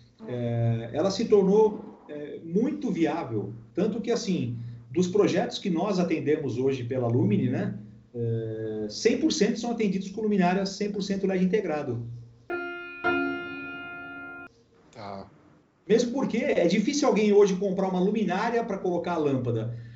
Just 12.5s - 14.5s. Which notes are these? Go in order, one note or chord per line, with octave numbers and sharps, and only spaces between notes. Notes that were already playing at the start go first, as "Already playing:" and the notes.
Already playing: F4
F4